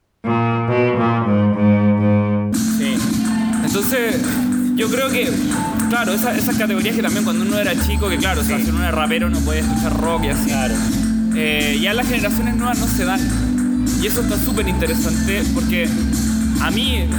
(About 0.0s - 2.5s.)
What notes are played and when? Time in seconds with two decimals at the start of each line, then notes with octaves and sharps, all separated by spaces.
0.25 A#2
0.68 B2
0.97 A#2
1.26 G#2
1.55 G#2
1.98 G#2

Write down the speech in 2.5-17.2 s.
Sí. Entonces, yo creo que, claro, esas categorías que también cuando uno era chico, que claro, o sea, si uno era rapero no podía escuchar rock y así. Claro. Eh, ya las generaciones nuevas no se dan. Y eso está súper interesante porque a mí,